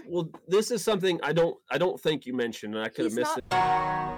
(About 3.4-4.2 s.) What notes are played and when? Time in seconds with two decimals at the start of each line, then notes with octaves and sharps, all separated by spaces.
3.51 D#3 F#3 B3 F#4 A#4